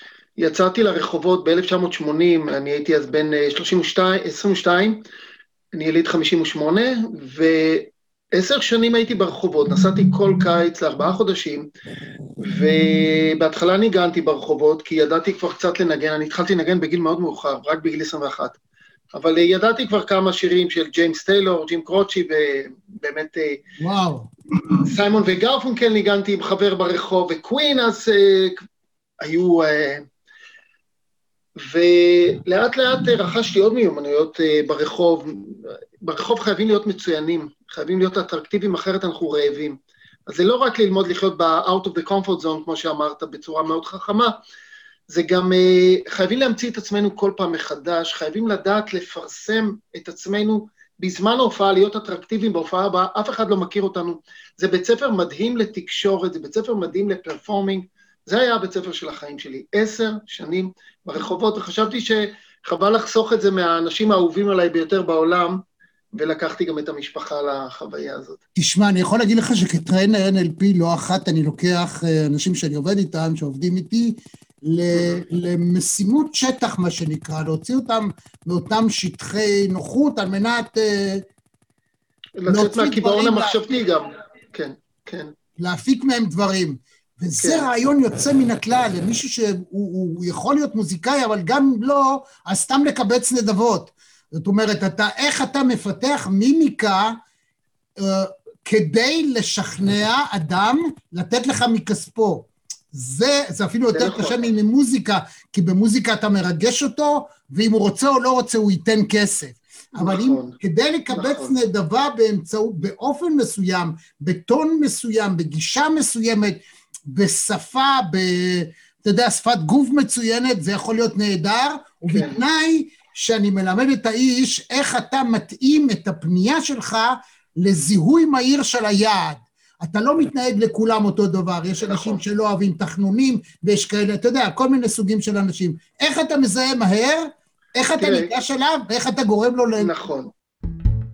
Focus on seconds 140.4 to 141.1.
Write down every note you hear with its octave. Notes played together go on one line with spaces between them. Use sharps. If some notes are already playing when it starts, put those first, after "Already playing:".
E3
A2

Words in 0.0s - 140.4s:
יצאתי לרחובות ב-1980, אני הייתי אז בן אה, 32, 22, אני יליד 58, ועשר שנים הייתי ברחובות, נסעתי כל קיץ לארבעה חודשים, ובהתחלה ניגנתי ברחובות, כי ידעתי כבר קצת לנגן, אני התחלתי לנגן בגיל מאוד מאוחר, רק בגיל 21. אבל אה, ידעתי כבר כמה שירים של ג'יימס טיילור, ג'ים קרוצ'י, ובאמת אה, וואו. סיימון וגרפונקל ניגנתי עם חבר ברחוב, וקווין אז אה, היו... אה, ולאט לאט רכשתי עוד מיומנויות אה, ברחוב. ברחוב חייבים להיות מצוינים, חייבים להיות אטרקטיביים, אחרת אנחנו רעבים. אז זה לא רק ללמוד לחיות ב-out of the comfort zone, כמו שאמרת, בצורה מאוד חכמה, זה גם אה, חייבים להמציא את עצמנו כל פעם מחדש, חייבים לדעת לפרסם את עצמנו בזמן ההופעה, להיות אטרקטיביים בהופעה הבאה, אף אחד לא מכיר אותנו. זה בית ספר מדהים לתקשורת, זה בית ספר מדהים לפרפורמינג, זה היה הבית ספר של החיים שלי, עשר שנים ברחובות, וחשבתי שחבל לחסוך את זה מהאנשים האהובים עליי ביותר בעולם, ולקחתי גם את המשפחה לחוויה הזאת. תשמע, אני יכול להגיד לך שכטריינר NLP לא אחת אני לוקח אה, אנשים שאני עובד איתם, שעובדים איתי, למשימות שטח, מה שנקרא, להוציא אותם מאותם שטחי נוחות על מנת אה, לצאת מהקיבעון המחשבתי גם, כן, כן. להפיק מהם דברים. וזה כן. רעיון יוצא מן הכלל, למישהו שהוא הוא יכול להיות מוזיקאי, אבל גם לא, אז סתם לקבץ נדבות. זאת אומרת, אתה, איך אתה מפתח מימיקה אה, כדי לשכנע אדם לתת לך מכספו. זה, זה אפילו יותר נכון. קשה ממוזיקה, כי במוזיקה אתה מרגש אותו, ואם הוא רוצה או לא רוצה, הוא ייתן כסף. אבל אם נכון. כדי לקבץ נכון. נדבה באמצעות, באופן מסוים, בטון מסוים, בגישה מסוימת, בשפה, ב... אתה יודע, שפת גוף מצוינת, זה יכול להיות נהדר, ובתנאי שאני מלמד את האיש איך אתה מתאים את הפנייה שלך לזיהוי מהיר של היעד. אתה לא מתנהג לכולם אותו דבר, יש אנשים נכון. שלא אוהבים תחנונים, ויש כאלה, אתה יודע, כל מיני סוגים של אנשים. איך אתה מזהה מהר? איך אתה ניגש אליו? ואיך אתה גורם לו ל... נכון.